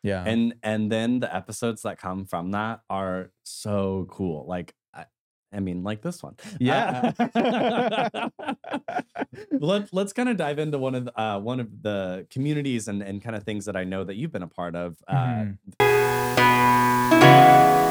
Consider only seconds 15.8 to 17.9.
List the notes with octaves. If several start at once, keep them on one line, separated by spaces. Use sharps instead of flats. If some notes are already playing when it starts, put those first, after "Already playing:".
Already playing: B2 B3 G#4
B2 B3
E4
C#3 E3 G#3 B3 F#4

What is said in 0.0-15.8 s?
Yeah. And and then the episodes that come from that are so cool. Like I mean, like this one. Yeah. Uh, let, let's kind of dive into one of the, uh, one of the communities and, and kind of things that I know that you've been a part of uh, mm-hmm.